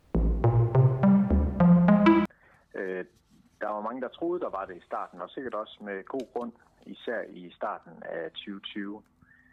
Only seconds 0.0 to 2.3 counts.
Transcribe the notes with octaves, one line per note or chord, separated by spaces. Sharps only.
A1
A#2
C3
G3
D2
F3
G#3
E4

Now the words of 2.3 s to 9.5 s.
Øh, der var mange, der troede, der var det i starten, og sikkert også med god grund, især i starten af 2020,